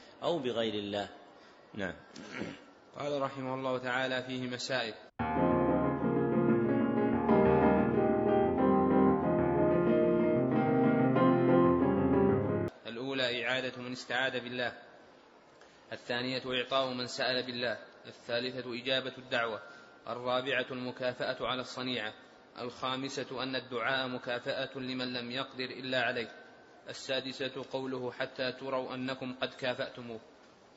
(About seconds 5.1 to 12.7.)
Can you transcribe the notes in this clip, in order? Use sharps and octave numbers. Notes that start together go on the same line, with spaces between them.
D#2
C#3 F3 C4 D#4
D#2
C#3 F3 C4 D#4
C#3
F3 A#3
C#3
F3 A#3
A#2
G#3 C#4
A#2
G#3 C#4
D#2
C#3 G3 A#3 D#4
D#2
C#3 G3 A#3 D#4
A#2
G#3 D#4 G4
A#2
G#3 D#4 G4
F2
D#3 G3 C4
F2
D#3 G3 C4
D#2
C#3 F3 G#3 D#4
D#2
C#3 F3 G#3 D#4
F3
A#3 D#4
F3
A#3 D#4
C3
D#3 A#3
C3
D#3 A#3
C3
F3 C4 F4
C3
F3 C4 F4
F2
C#3 G3 C#4
F2
C#3 G3 C#4
G#2
F3 G#3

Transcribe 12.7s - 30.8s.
الأولى إعادة من استعاذ بالله الثانية إعطاء من سأل بالله الثالثة إجابة الدعوة الرابعة المكافأة على الصنيعة الخامسة أن الدعاء مكافأة لمن لم يقدر إلا عليه. السادسة قوله حتى تروا أنكم قد كافأتموه.